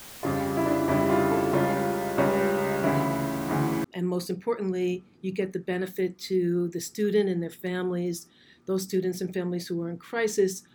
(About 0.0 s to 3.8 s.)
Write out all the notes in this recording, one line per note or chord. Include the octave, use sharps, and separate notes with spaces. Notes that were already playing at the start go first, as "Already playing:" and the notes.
F2 C#3 G3 F4
E4
D4
F2 C#3 G3 E4
F4
A4
C#2 C#3 G3 C#4 F4
C#2 C#3 G3 C#4
D2 C#3 E3 E4
D2 C#3 E3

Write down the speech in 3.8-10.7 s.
and most importantly, you get the benefit to the student and their families. Those students and families who are in crisis